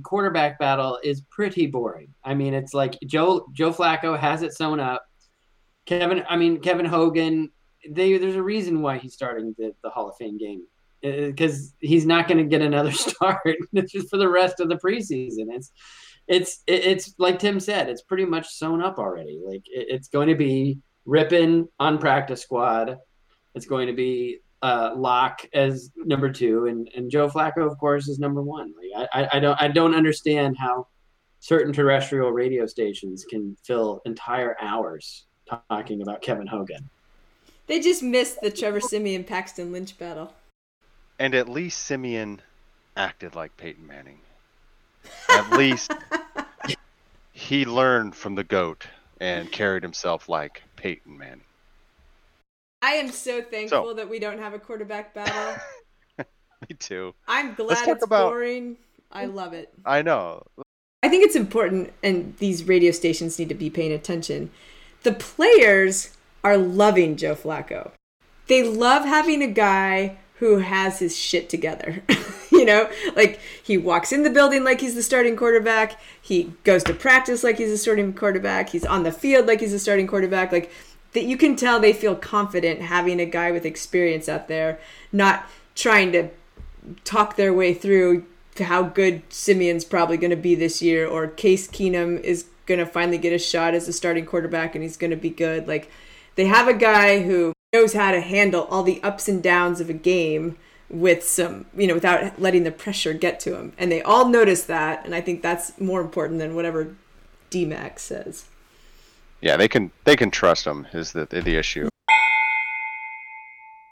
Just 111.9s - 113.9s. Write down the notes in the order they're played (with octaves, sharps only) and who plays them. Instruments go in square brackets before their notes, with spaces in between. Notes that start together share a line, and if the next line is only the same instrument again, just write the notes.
[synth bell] A5 C7 C#7 D#7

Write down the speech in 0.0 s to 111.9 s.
quarterback battle is pretty boring. I mean, it's like Joe Joe Flacco has it sewn up. Kevin, I mean, Kevin Hogan. They, there's a reason why he's starting the, the Hall of Fame game because uh, he's not going to get another start just for the rest of the preseason. It's it's it's like Tim said, it's pretty much sewn up already. Like it's going to be Rypien on practice squad. It's going to be uh, Lock as number two, and, and Joe Flacco, of course, is number one. Like I, I don't I don't understand how certain terrestrial radio stations can fill entire hours talking about Kevin Hogan. They just missed the Trevor Siemian Paxton Lynch battle. And at least Siemian acted like Peyton Manning. At least he learned from the goat and carried himself like Peyton Manning. I am so thankful so, that we don't have a quarterback battle. me too. I'm glad it's about... boring. I love it. I know. I think it's important, and these radio stations need to be paying attention. The players are loving Joe Flacco. They love having a guy who has his shit together. you know, like he walks in the building like he's the starting quarterback. He goes to practice like he's a starting quarterback. He's on the field like he's a starting quarterback. Like that you can tell they feel confident having a guy with experience out there, not trying to talk their way through to how good Siemian's probably going to be this year or Case Keenum is going to finally get a shot as a starting quarterback and he's going to be good. Like they have a guy who knows how to handle all the ups and downs of a game with some, you know, without letting the pressure get to him. And they all notice that. And I think that's more important than whatever DMAC says. Yeah, they can they can trust him is the the issue.